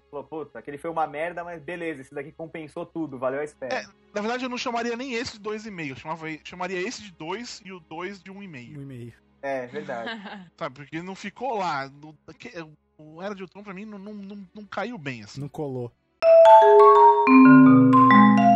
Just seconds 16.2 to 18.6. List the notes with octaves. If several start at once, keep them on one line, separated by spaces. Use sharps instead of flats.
E5
A5
G#4
C#6
A#5
C4
D3
B2
C6
G#3
F5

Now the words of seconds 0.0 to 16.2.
Falou, puta, aquele foi uma merda, mas beleza, esse daqui compensou tudo, valeu a espera. É, na verdade, eu não chamaria nem esse de 2,5, eu chamava, chamaria esse de 2 e o 2 de 1,5. 1,5. É, verdade. Sabe, porque não ficou lá. No, o Era de Ultron, pra mim, não, não, não, não caiu bem, assim. Não colou.